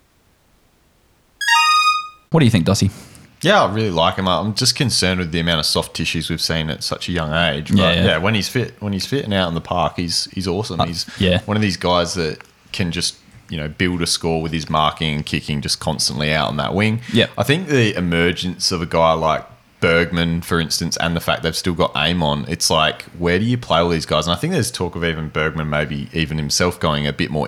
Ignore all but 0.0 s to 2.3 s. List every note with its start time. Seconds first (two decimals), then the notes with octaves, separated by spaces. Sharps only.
1.41 G#6
1.48 A#5
1.55 D#6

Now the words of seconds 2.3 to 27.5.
What do you think, Dossie? Yeah, I really like him. I'm just concerned with the amount of soft tissues we've seen at such a young age. But Yeah, yeah, yeah. when he's fit, when he's fit and out in the park, he's he's awesome. he's yeah. one of these guys that can just you know build a score with his marking and kicking just constantly out on that wing. Yeah, I think the emergence of a guy like Bergman, for instance, and the fact they've still got Amon, it's like where do you play all these guys? And I think there's talk of even Bergman, maybe even himself, going a bit more